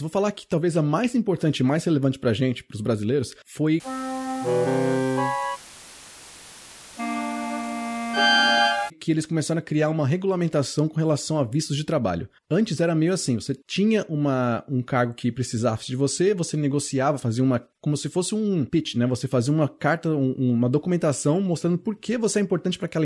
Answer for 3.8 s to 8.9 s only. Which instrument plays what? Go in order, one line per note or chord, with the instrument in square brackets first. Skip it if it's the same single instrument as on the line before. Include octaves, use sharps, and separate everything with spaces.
[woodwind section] C4
[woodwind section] G2 E3 [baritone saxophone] B2
[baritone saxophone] C3
[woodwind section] C#5 G#5 B5
[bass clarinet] A#3 [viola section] D4
[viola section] D5 F5 G5 [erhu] G#5 [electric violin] G6